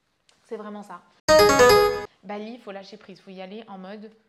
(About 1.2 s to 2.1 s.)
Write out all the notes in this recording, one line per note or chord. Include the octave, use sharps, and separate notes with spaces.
D#4
G#4
C#4
B3
G#4